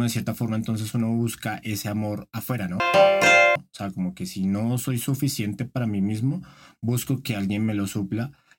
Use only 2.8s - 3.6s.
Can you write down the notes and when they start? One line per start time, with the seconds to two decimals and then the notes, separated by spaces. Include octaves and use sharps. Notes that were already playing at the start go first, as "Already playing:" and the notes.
Already playing: F4 C5 F5
2.94 G3
3.21 F4 C5 F5